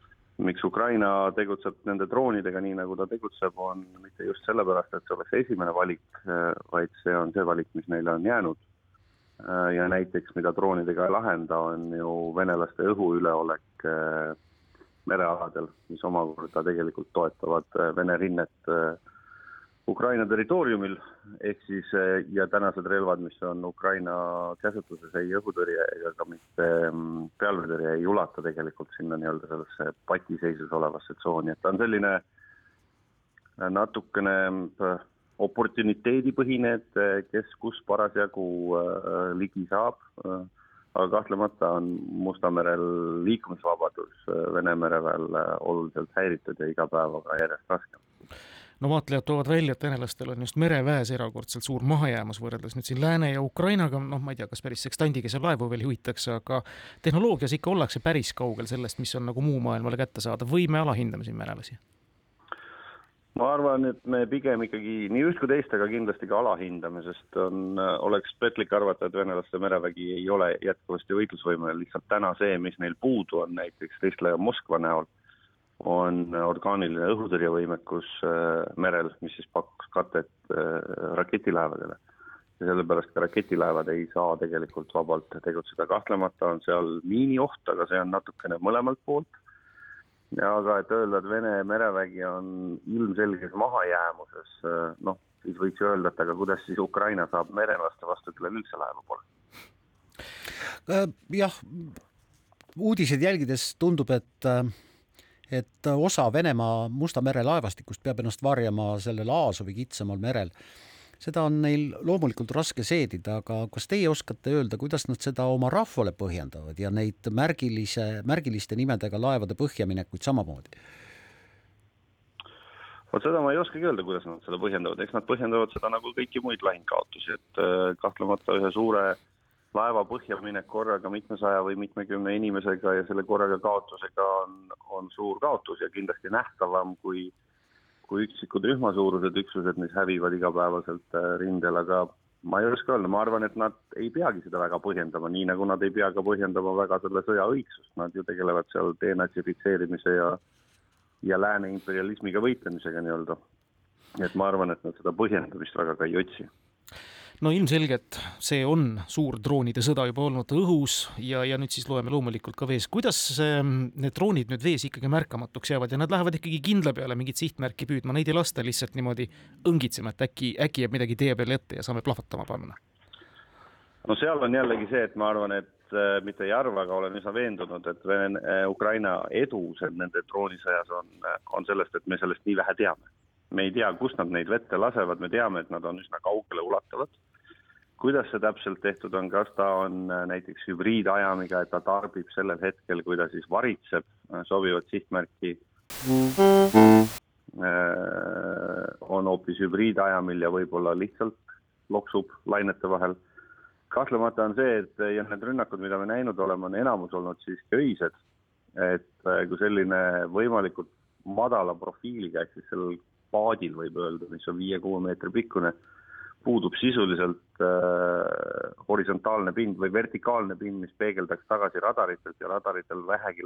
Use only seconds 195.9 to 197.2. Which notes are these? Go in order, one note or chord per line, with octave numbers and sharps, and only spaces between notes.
C3
G3
A2